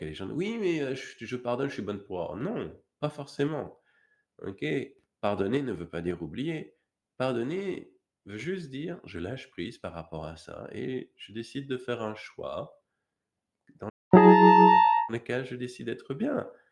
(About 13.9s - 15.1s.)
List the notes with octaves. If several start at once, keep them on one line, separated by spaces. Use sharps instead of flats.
F#3 E4 G#4 A5 A#5